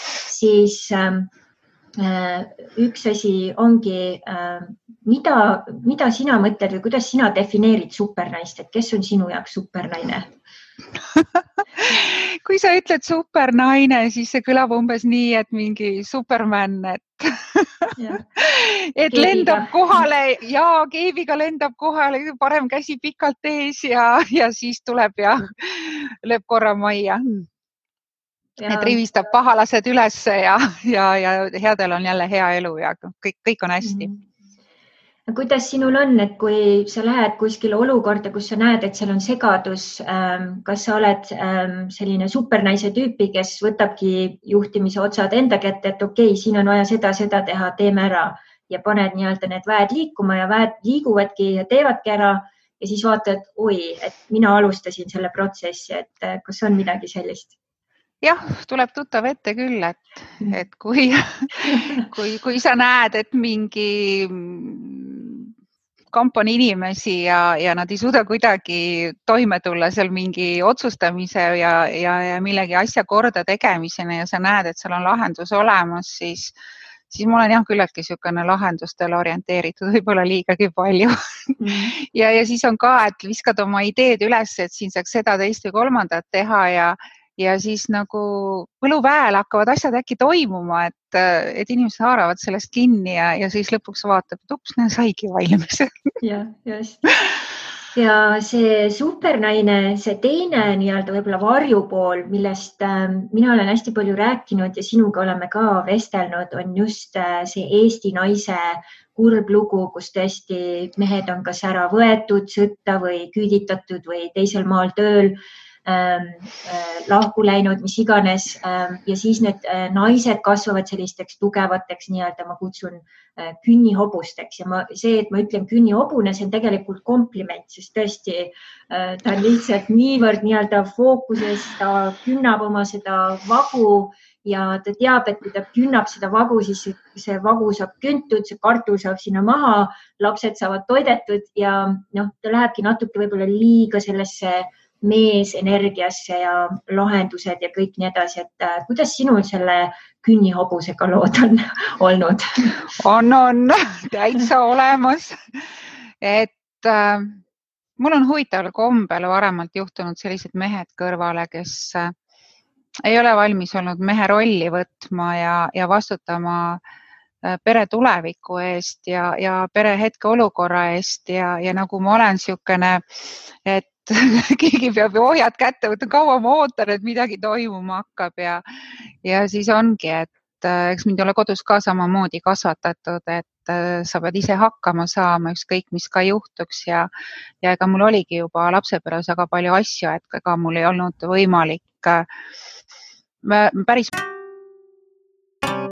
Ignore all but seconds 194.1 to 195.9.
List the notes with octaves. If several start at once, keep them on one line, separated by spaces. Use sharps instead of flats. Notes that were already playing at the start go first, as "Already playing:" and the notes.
F#4 G4
C3 G3 C#4 D5